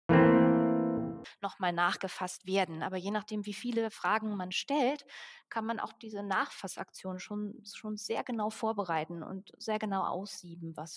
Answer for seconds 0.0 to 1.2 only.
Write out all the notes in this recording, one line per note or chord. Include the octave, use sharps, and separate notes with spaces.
E3 A3 A#3 C4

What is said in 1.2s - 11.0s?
nochmal nachgefasst werden. Aber je nachdem, wie viele Fragen man stellt, kann man auch diese Nachfassaktion schon, schon sehr genau vorbereiten und sehr genau aussieben, was